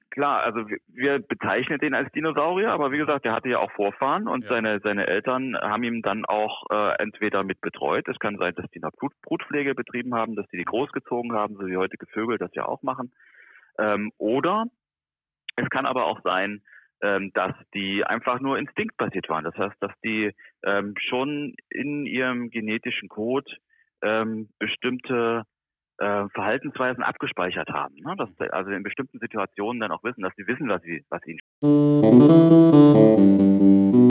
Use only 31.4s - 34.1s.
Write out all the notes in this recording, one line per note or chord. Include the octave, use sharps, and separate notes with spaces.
D3
A2
B2
D3
E3
E3
D3
A2
G2
G2
G2
B2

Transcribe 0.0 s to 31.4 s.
klar, also wir bezeichnen den als Dinosaurier, aber wie gesagt, der hatte ja auch Vorfahren und ja. seine seine Eltern haben ihm dann auch äh, entweder mit betreut. Es kann sein, dass die eine Brut Brutpflege betrieben haben, dass die die großgezogen haben, so wie heutige Vögel das ja auch machen. Ähm, oder es kann aber auch sein, ähm, dass die einfach nur instinktbasiert waren. Das heißt, dass die ähm, schon in ihrem genetischen Code ähm, bestimmte äh, Verhaltensweisen abgespeichert haben. Ne? Dass, also in bestimmten Situationen dann auch wissen, dass sie wissen, was, sie, was ihnen